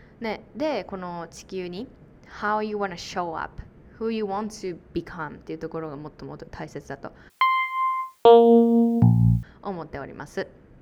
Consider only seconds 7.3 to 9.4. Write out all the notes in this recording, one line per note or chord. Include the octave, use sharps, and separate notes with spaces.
C6
A#3
A#1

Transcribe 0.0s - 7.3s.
ね、でこの地球に How you wanna show up Who you want to become っていうところがもっともっと大切だと